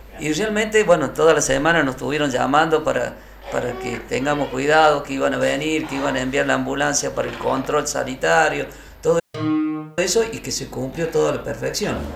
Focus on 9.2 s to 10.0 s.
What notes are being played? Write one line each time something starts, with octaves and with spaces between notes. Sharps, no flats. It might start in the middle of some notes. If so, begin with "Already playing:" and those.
D#3